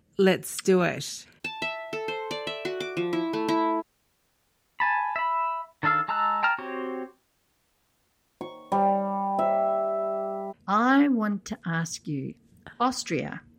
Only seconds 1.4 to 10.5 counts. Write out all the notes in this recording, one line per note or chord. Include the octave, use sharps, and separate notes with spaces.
A5
E5
A4
C5
D5
E5
F#4
D6
F3
E4
A3
E4
G#5 A5 B5
E5 B5
D#3 D4 A4 F5 E6
G#3 A5 A#5 E6 F#6
G5 A5 A#5 F6
C4 F#4 G4 C5 C#5
C#6
G3
E5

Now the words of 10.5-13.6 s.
I want to ask you Austria